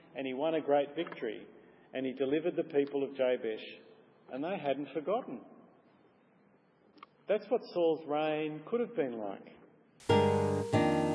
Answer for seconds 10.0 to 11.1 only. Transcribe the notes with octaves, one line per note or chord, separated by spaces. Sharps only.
G2 D3 G#3 D4 A#4
F2 D#3 A#3 D4